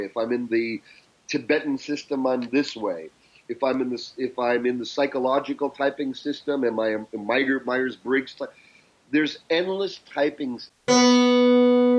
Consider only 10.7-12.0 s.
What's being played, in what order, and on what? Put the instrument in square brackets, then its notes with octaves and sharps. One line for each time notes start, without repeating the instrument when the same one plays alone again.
[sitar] B3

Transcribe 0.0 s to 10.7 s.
If I'm in the Tibetan system, I'm this way. If I'm in this, if I'm in the psychological typing system, am I a Myers Briggs? There's endless typing